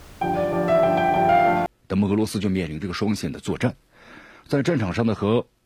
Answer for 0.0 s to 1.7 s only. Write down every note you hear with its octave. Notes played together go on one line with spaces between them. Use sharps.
G2 D3 F3 G5
D5
G2 D3 F3 D5
E5
G2 D3 F3 G5
G5
G2 D3 F3 G5
F5
F3 A3 D4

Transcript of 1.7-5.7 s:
那么俄罗斯就面临这个双线的作战，在战场上呢和。